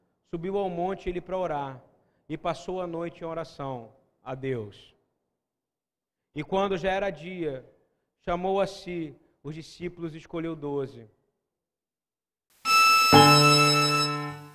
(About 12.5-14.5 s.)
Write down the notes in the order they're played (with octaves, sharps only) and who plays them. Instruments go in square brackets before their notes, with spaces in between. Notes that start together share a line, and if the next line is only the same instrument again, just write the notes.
[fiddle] E6
[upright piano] D3 G#5 G7